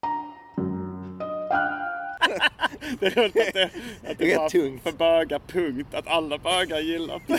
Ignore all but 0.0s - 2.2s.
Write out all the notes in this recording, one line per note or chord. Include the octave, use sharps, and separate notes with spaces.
A#5
F#2
D#5
F5 G5 F6 F#6